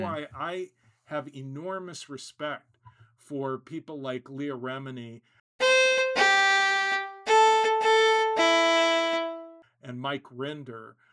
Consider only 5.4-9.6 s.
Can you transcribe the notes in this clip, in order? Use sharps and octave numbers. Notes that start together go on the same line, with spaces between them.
C5
G4
A4
A4
E4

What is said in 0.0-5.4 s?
why I have enormous respect for people like Leah Remini